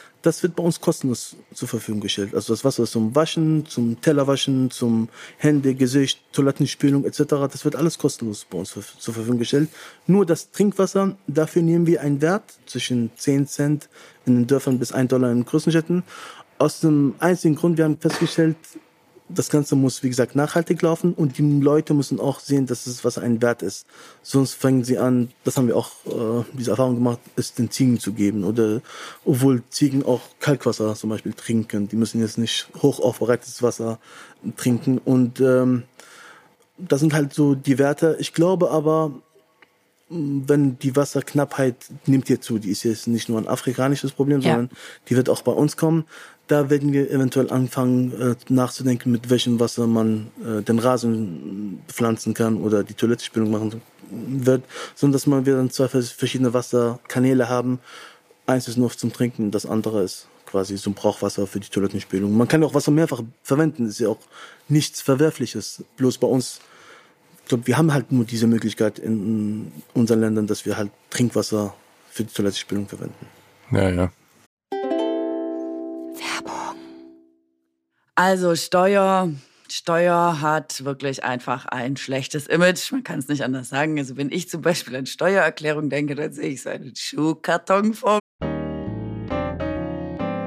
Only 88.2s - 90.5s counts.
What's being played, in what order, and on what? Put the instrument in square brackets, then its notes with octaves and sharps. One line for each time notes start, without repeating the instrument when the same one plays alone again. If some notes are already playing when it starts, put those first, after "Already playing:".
[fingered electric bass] D#2 D#3 G3 A#3 [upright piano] C#4 D#4
[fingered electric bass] A1 A2 F#3 A3
[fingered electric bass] E1 E2 C#3 F#3 [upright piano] C4 D4
[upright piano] C#4 D#4
[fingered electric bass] E2 C#3 F3
[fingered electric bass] G#2 F3 G#3 B3 [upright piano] C4 D4